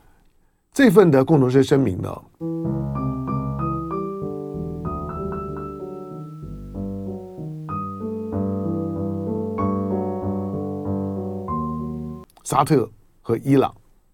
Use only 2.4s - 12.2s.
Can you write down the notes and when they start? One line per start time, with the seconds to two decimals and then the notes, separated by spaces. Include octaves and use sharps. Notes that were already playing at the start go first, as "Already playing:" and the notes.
Already playing: E3
2.65 C#2
2.95 C3 D6
3.28 C#2 D6
3.59 E3 D#6
3.90 G3 D6
4.22 D3
4.54 E1
4.85 D2 D#6
5.09 E6
5.17 G3
5.32 E6
5.48 D3
5.57 E6
5.79 F#3
6.11 D#3
6.43 G1
6.74 G2
7.06 F#3
7.38 D#3
7.68 G2 D#6
8.01 A3
8.32 G2
8.64 E3
8.96 G2
9.27 A3
9.58 G2 C#6
9.90 F#3
10.22 G2
10.53 D3
10.85 G2
11.16 F#3
11.48 D#2 C6
11.79 F#3